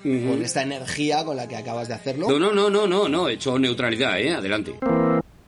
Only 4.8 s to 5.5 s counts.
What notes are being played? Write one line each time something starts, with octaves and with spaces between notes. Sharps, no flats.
E3 A#3 C4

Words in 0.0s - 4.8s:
con, esta energía con la que acabas de hacerlo. No, no, no, no, no, no, he hecho neutralidad, eh, adelante.